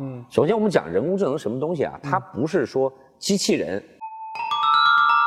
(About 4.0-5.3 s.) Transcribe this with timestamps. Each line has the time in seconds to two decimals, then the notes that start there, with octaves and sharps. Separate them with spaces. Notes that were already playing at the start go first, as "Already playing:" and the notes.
Already playing: A5
4.35 A5
4.39 A#5
4.51 D6
4.63 E6
4.74 F6
4.86 D6
4.98 D6
5.09 A#5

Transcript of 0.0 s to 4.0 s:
嗯，首先我们讲人工智能什么东西啊？它不是说机器人，